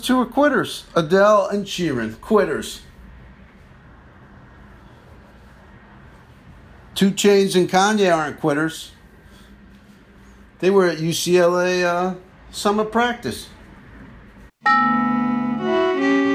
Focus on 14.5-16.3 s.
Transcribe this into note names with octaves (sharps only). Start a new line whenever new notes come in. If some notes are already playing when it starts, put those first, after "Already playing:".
D2 B3 G#5 E6 A#6
E4 F#4
C#4 G4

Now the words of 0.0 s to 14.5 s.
two are quitters. Adele and Sheeran, quitters. 2 Chainz and Kanye aren't quitters. They were at UCLA uh, summer practice.